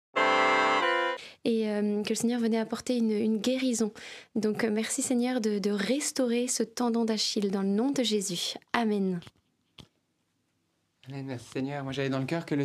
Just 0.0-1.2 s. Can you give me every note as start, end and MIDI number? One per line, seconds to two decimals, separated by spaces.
0.16 0.78 43
0.16 0.78 48
0.16 0.78 57
0.16 0.78 72
0.16 0.78 83
0.80 1.11 60
0.80 1.11 65
0.80 1.11 71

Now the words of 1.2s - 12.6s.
et euh, que le Seigneur venait apporter une, une guérison. Donc euh, merci Seigneur de, de restaurer ce tendon d'Achille dans le nom de Jésus. Amen. Seigneur. Moi, j'avais dans le cœur que le